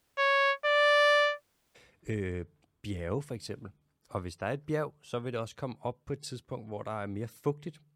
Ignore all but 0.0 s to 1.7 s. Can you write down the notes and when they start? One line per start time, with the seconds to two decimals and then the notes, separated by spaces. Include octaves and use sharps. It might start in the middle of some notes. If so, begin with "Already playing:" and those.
0.18 C#5
0.66 D5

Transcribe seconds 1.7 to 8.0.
øh, bjerge for eksempel. Og hvis der er et bjerg, så vil det også komme op på et tidspunkt, hvor der er mere fugtigt.